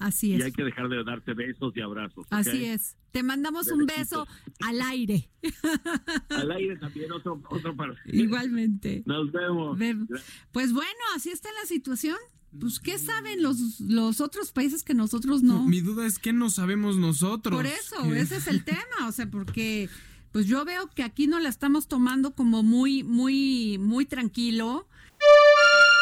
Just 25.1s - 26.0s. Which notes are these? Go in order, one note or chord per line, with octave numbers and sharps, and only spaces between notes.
D5
F6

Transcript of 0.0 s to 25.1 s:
Así Y es. hay que dejar de darte besos y abrazos. Así es. Te mandamos un beso al aire. Al aire también otro, otro para. Igualmente. Nos vemos. Ve- Pues bueno, así está la situación. Pues, ¿qué saben los, los otros países que nosotros no? Mi duda es qué no sabemos nosotros. Por eso, Que- ese es el tema, o sea, porque pues yo veo que aquí no la estamos tomando como muy, muy, muy tranquilo